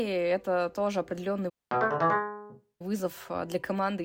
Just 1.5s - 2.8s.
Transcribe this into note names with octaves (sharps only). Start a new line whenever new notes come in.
B2
A3
D3
E3
G#3